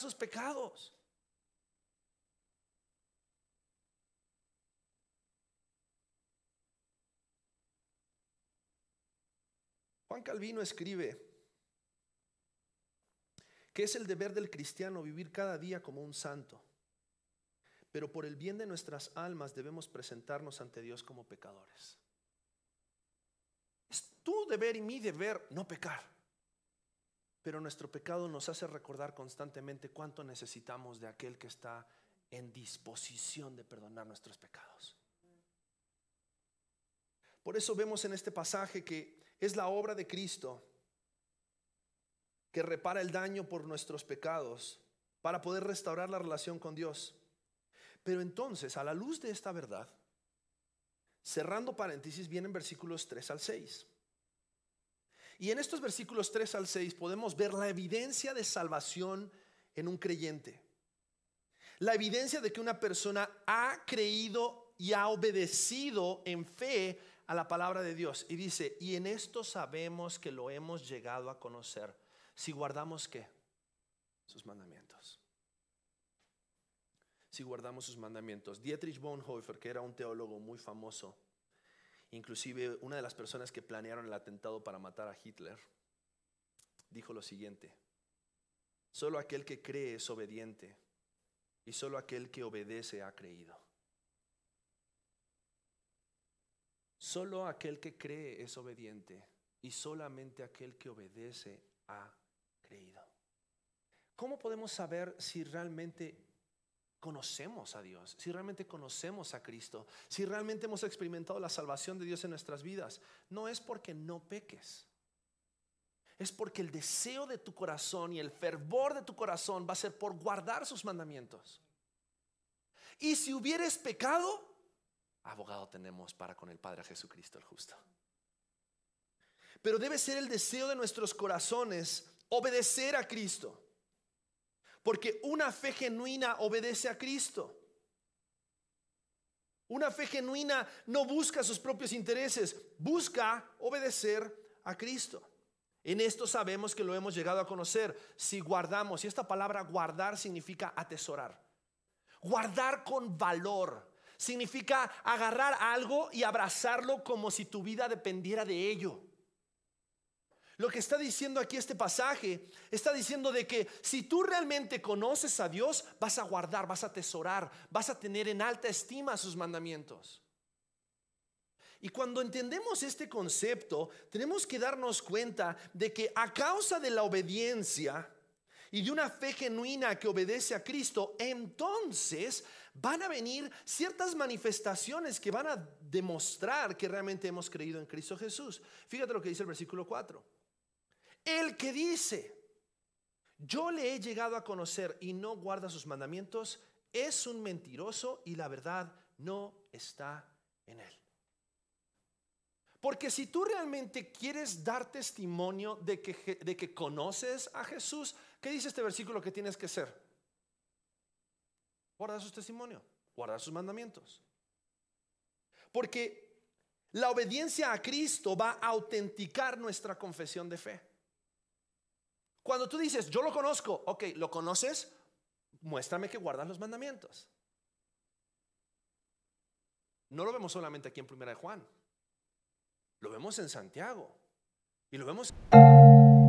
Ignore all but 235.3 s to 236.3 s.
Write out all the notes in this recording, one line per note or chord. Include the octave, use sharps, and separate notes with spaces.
C#3 A3 A#4 F5 F#5